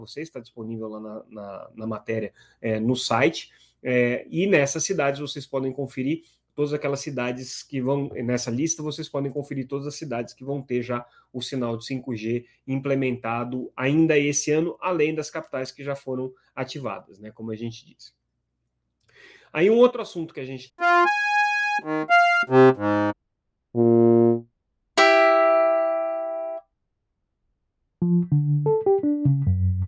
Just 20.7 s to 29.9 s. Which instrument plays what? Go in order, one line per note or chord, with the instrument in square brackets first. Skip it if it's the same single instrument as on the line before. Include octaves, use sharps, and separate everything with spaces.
[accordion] F4
G#5
D#3
F5
C3
G#2
[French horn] A#2
[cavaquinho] E4 G4 E5
[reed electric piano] F3
D3
A4
G4
D4
C#3
F#2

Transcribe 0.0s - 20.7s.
vocês, está disponível lá na, na, na matéria é, no site. É, e nessas cidades vocês podem conferir todas aquelas cidades que vão nessa lista, vocês podem conferir todas as cidades que vão ter já o sinal de 5G implementado ainda esse ano, além das capitais que já foram ativadas, né? Como a gente disse. Aí um outro assunto que a gente